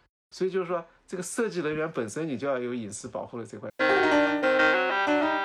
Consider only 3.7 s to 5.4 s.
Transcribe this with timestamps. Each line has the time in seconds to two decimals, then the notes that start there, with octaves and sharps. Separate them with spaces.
3.79 D#3 C4
3.89 G4
3.96 F#4
4.03 D#4
4.11 D4
4.27 D4
4.43 D#3 C4
4.58 D#3
4.74 F#3
4.90 G3
5.07 F#3 D4
5.22 G3 D#4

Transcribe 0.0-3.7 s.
所以就是说，这个设计人员本身你就要有隐私保护的这块。